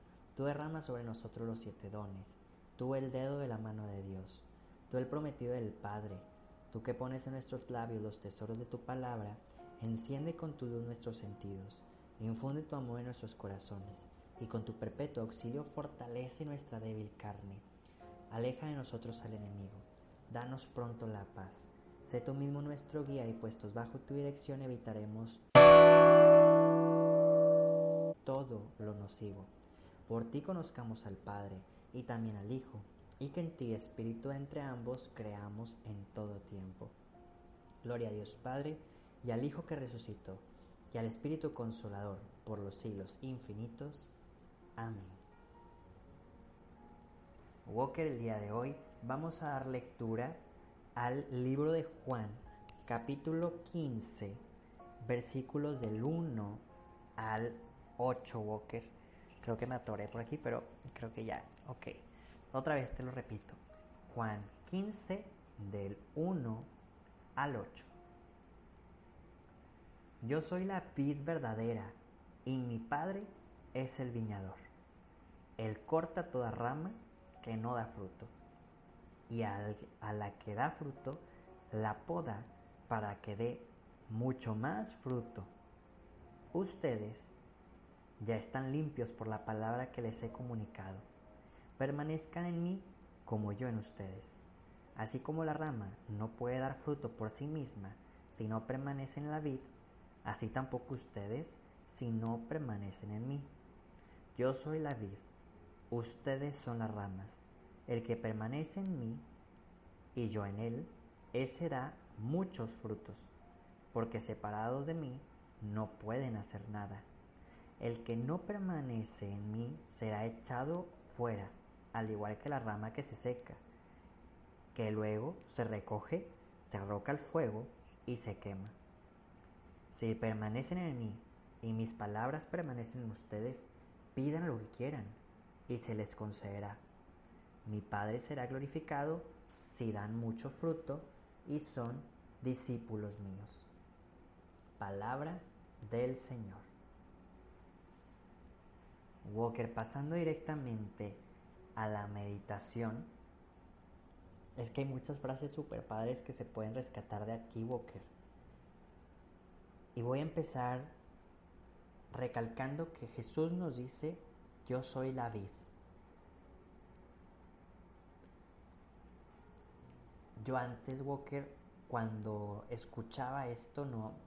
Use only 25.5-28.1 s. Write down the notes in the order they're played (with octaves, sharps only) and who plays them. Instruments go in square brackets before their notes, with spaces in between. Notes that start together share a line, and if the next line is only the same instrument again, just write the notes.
[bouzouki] E3 D4 F#4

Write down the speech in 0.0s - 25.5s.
Tú derramas sobre nosotros los siete dones, tú el dedo de la mano de Dios, tú el prometido del Padre, Tú que pones en nuestros labios los tesoros de tu palabra, enciende con tu luz nuestros sentidos, infunde tu amor en nuestros corazones, y con tu perpetuo auxilio fortalece nuestra débil carne. Aleja de nosotros al enemigo, danos pronto la paz. Sé tú mismo nuestro guía y puestos bajo tu dirección evitaremos